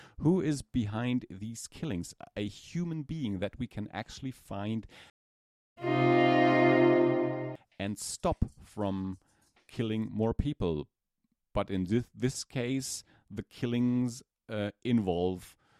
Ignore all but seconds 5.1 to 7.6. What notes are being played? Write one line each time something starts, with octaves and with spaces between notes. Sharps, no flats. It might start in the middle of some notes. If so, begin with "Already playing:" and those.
C3 D#4 F4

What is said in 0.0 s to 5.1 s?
who is behind these killings, a human being that we can actually find